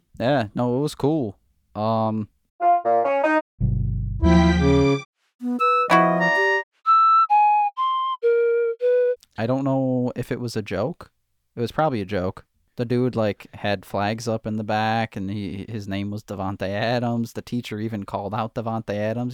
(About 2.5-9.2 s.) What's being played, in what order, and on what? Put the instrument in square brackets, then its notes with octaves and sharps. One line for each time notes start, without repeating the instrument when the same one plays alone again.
[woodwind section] F4
A#2
C#4
D#4
[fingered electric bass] G1 B2 F#3
[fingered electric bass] D#2 F#3 A#3 [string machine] F3 G5 B6 [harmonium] E4
[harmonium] C#3 [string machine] D6
[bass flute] B3
[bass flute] B4 [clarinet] E6
[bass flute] F3 [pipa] B3 E4 F#4 [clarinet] D#5
[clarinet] D5 [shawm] A#5
[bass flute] G4
[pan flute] E6
G#5
C6
A#4
B4